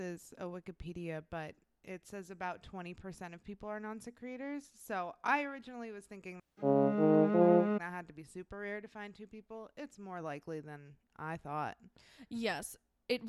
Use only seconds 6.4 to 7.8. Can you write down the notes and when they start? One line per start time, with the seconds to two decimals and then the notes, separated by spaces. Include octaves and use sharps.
6.62 C#3 G#3
6.98 D#3
7.34 F3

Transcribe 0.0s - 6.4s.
is a Wikipedia, but it says about 20% of people are non secretors. So I originally was thinking